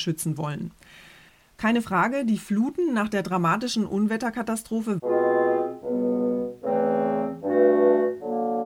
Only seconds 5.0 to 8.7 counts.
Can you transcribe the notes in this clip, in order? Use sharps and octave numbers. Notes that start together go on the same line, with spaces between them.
B2 G#3 C4 F4
C#2 B2 G3 B3
E2 C#3 E3 A3 C4
G2 E3 A3 D4 F#4
D3 F#3 A#3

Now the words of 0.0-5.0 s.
schützen wollen. Keine Frage, die Fluten nach der dramatischen Unwetterkatastrophe